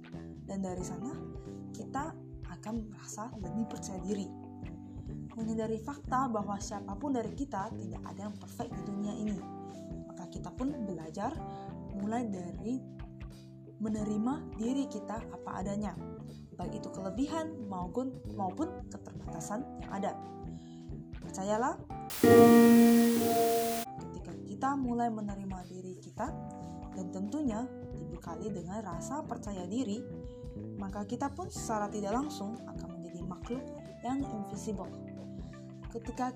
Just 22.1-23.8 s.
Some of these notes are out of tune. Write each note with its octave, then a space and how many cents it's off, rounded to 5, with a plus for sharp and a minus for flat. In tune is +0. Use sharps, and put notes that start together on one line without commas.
A#3 +5
A#3 -20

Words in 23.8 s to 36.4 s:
ketika kita mulai menerima diri kita dan tentunya dibekali dengan rasa percaya diri, maka kita pun secara tidak langsung akan menjadi makhluk yang invisible. Ketika